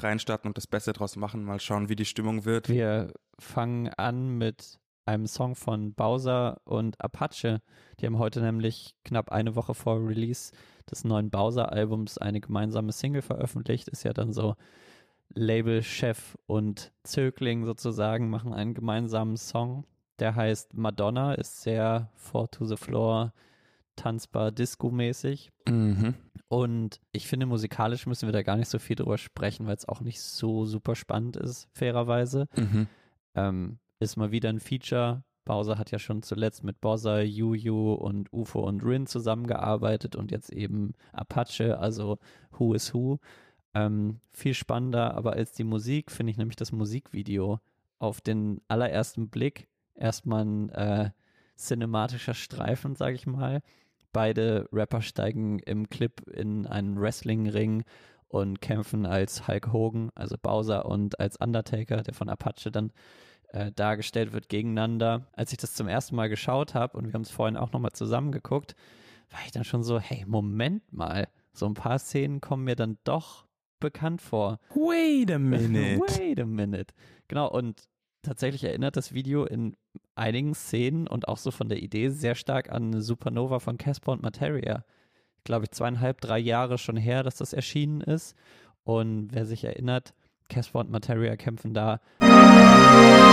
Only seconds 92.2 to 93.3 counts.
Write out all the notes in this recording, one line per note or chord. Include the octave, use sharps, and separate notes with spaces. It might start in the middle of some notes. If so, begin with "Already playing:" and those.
Already playing: C3 G3 A#3 D#5 D#6
D#5 D#6
C5 C6